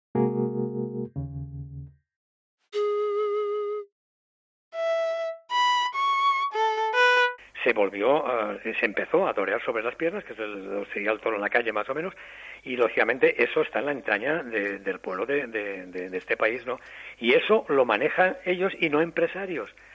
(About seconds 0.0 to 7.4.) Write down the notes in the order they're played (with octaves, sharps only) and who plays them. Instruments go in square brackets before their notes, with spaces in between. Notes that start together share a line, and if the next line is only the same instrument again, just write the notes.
[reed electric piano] C3 G#3 A#3 F#4 G#4 A#4
D#2 C#3
[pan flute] G#4
[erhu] E5
B5
C#6
A4
B4